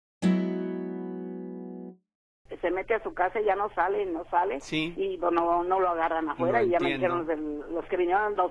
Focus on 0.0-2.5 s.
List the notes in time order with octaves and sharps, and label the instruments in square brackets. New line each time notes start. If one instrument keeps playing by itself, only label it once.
[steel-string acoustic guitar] F#3 G#3 B3 E4 F#4